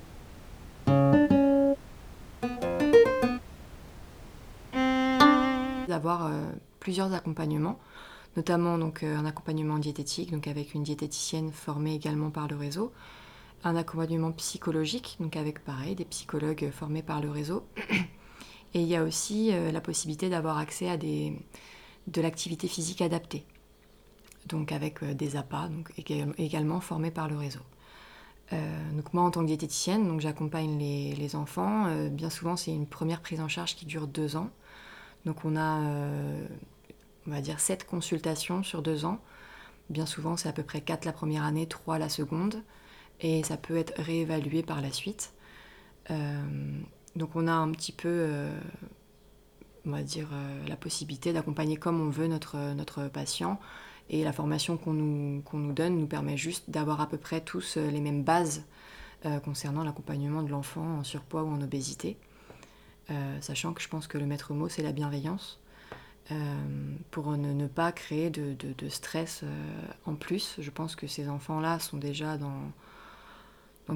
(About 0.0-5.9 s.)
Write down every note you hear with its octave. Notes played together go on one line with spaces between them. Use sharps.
C#3
D4
C#4
B3
F2
D4
A#4
C5
B3
C4
D4